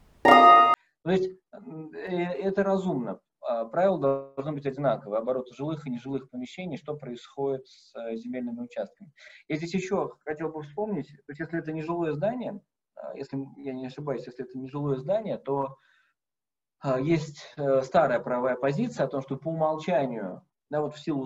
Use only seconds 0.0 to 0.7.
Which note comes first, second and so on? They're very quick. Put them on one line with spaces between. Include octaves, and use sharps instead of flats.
A#5 F5 D#6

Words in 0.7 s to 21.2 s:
То есть э, это разумно. А, правила должны быть одинаковые. Оборот жилых и нежилых помещений, что происходит с э, земельными участками. Я здесь еще хотел бы вспомнить, то есть если это не жилое здание, а, если я не ошибаюсь, если это не жилое здание, то а, есть э, старая правовая позиция о том, что по умолчанию, да, вот в силу